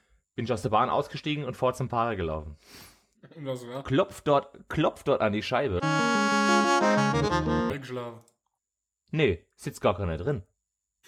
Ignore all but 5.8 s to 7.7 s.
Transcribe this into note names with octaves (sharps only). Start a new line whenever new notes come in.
D#3 C#4
A#3
G#3
G#3
F4
F4
G#3 C4 D#4
C#3 C#4
D#2 A#3
G#3
D#2 F3
F3 A#3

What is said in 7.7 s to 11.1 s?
eingeschlafen. Nee, sitzt gar keiner drin.